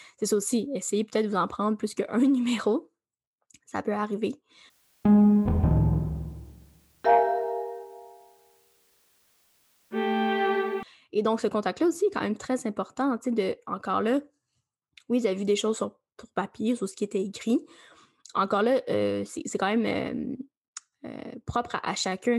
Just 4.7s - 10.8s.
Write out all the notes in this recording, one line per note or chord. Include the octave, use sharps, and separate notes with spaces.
G#3
D#1 E2
C#2 A2 D#3 F3
G4 A#4 E5 F5 G#5 A#5
A3 G4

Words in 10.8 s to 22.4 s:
Et donc, ce contact-là aussi est quand même très important. De, encore là, oui, vous avez vu des choses sur, papier, sur ce qui était écrit encore là, euh, c'est quand même euh, propre à, chacun.